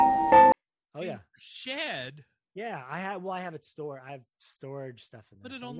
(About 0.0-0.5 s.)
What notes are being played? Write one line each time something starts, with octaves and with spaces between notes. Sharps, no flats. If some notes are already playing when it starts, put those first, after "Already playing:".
Already playing: G5 A#5
C5 A5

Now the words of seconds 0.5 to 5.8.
Oh In yeah, Shed. yeah. I have well, I have it stored. I have storage stuff in there. Put it so on